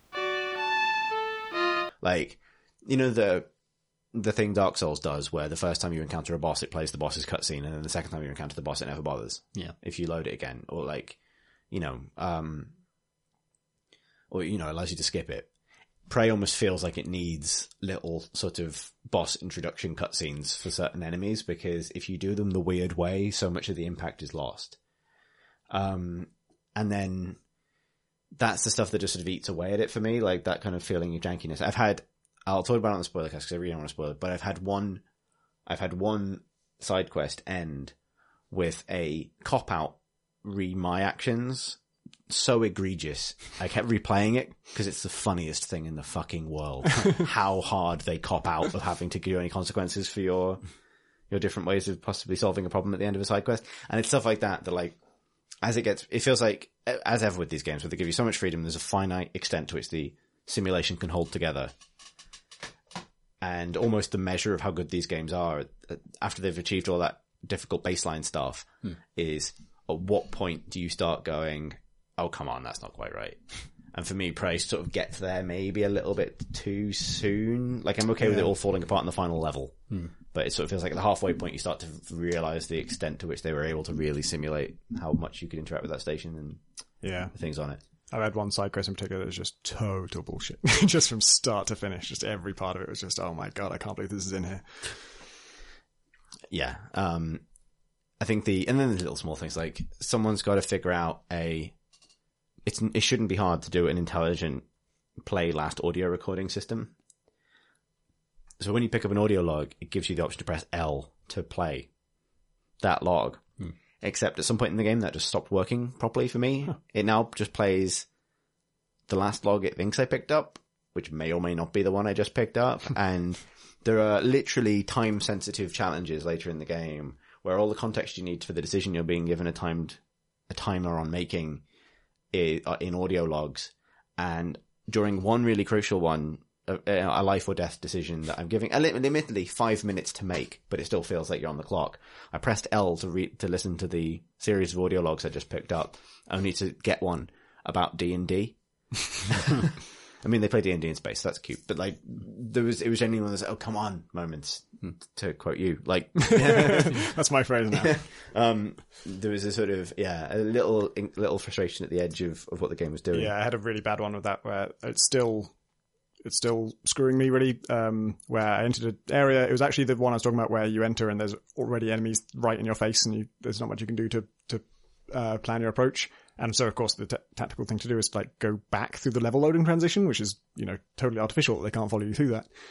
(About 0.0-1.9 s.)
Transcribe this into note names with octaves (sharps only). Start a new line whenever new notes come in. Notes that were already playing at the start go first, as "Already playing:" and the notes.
F#4 D5
A5
A4
F4 D#5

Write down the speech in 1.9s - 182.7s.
Like, you know, the, the thing Dark Souls does where the first time you encounter a boss, it plays the boss's cutscene and then the second time you encounter the boss, it never bothers Yeah. if you load it again or like, you know, um, or, you know, allows you to skip it. Prey almost feels like it needs little sort of boss introduction cutscenes for certain enemies because if you do them the weird way, so much of the impact is lost. Um, and then that's the stuff that just sort of eats away at it for me, like that kind of feeling of jankiness. I've had, I'll talk about it on the spoiler cast because I really don't want to spoil it, but I've had one, I've had one side quest end with a cop out re my actions so egregious. I kept replaying it because it's the funniest thing in the fucking world. How hard they cop out of having to give you any consequences for your your different ways of possibly solving a problem at the end of a side quest. And it's stuff like that that like as it gets it feels like as ever with these games where they give you so much freedom, there's a finite extent to which the simulation can hold together. And almost the measure of how good these games are after they've achieved all that difficult baseline stuff hmm. is at what point do you start going, oh come on, that's not quite right. And for me, Prey sort of gets there maybe a little bit too soon. Like I'm okay with it all falling apart in the final level, hmm. but it sort of feels like at the halfway point you start to realize the extent to which they were able to really simulate how much you could interact with that station and Yeah. the things on it. I've had one side quest in particular that was just total bullshit. just from start to finish. Just every part of it was just, oh my god, I can't believe this is in here. Yeah. Um, I think the, and then there's little small things like someone's got to figure out a, it's, it shouldn't be hard to do an intelligent play last audio recording system. So when you pick up an audio log, it gives you the option to press L to play that log. Except at some point in the game that just stopped working properly for me. It now just plays the last log it thinks I picked up, which may or may not be the one I just picked up. and there are literally time sensitive challenges later in the game where all the context you need for the decision you're being given a timed, a timer on making are uh, in audio logs. And during one really crucial one, a, a life or death decision that I'm giving, admittedly five minutes to make, but it still feels like you're on the clock. I pressed L to read, to listen to the series of audio logs I just picked up, only to get one about D and D. And I mean, they play D&D in space. So that's cute. But like, there was, it was genuinely one of those, oh, come on moments to quote you. Like, That's my phrase now. um, there was a sort of, yeah, a little, little frustration at the edge of, of what the game was doing. Yeah, I had a really bad one with that where it's still it's still screwing me really. Um, where I entered an area, it was actually the one I was talking about where you enter and there's already enemies right in your face, and you, there's not much you can do to to uh, plan your approach. And so, of course, the t- tactical thing to do is like go back through the level loading transition, which is you know totally artificial. They can't follow you through that.